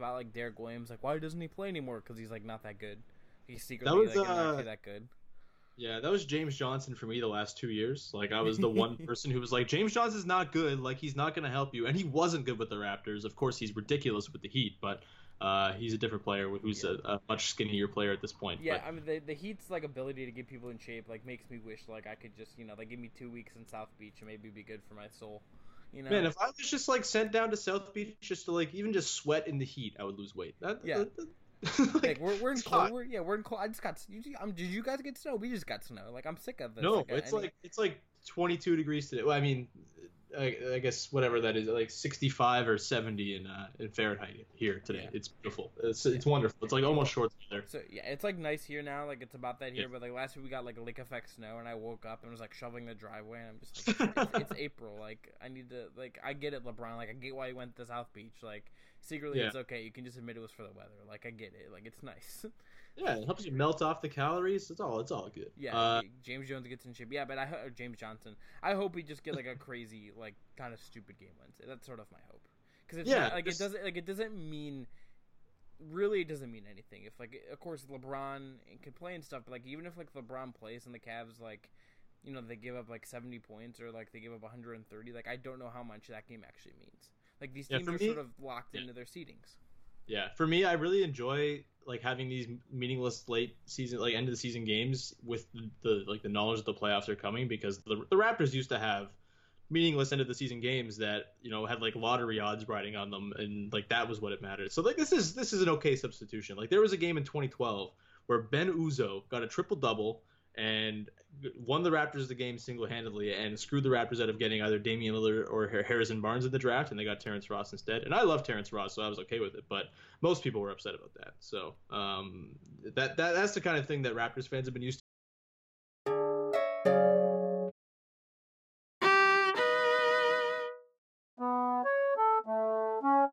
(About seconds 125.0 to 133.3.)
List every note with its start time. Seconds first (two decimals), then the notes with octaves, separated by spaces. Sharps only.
126.06 D3 G#4
126.53 C#5 D#5 E5
126.85 C#3 F#3 G#4 C#5 D5 F5
129.01 G4
129.57 B4 D#5
131.39 B3
131.85 C#5
132.17 A4
132.46 A3
133.03 C#4